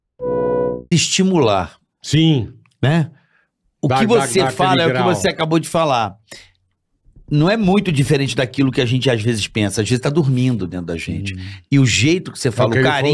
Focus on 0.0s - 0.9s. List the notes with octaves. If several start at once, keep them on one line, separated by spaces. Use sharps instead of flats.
B1 C#3 B4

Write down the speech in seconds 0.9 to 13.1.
estimular, Sim. né? O Dá- que você dá fala é o que grau. você acabou de falar. Não é muito diferente daquilo que a gente às vezes pensa. Às vezes tá dormindo dentro da gente. E o jeito que você fala, É que o carinho